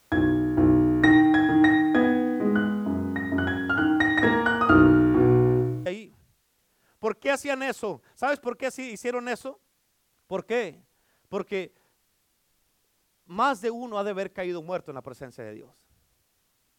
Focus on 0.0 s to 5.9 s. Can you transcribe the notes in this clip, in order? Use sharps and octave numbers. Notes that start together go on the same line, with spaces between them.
B1 G#6
B1
D#3 A#6
G#6
D#3
A#6
B3 G#6
G#3
F#6
F#2
A#6
F#2
F#6
G#6
F6
D#3 F#6
A#6
A#6
A#3 G#6
F#6
D#6
B1 F6
B2